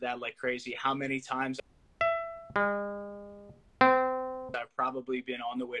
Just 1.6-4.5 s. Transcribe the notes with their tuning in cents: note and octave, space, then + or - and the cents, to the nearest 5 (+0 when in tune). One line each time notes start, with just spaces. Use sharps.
E5 +20
G#3 -40
C4 -25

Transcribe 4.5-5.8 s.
I've probably been on the way